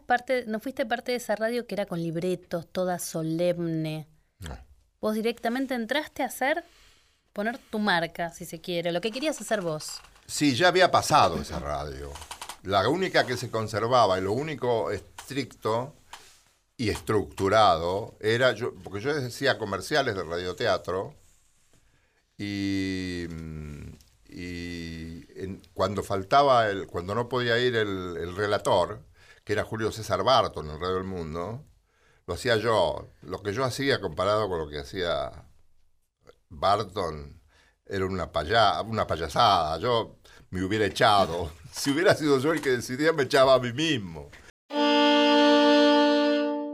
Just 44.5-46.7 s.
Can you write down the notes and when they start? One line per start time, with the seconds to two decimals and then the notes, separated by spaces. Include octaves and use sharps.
44.72 A#3 D4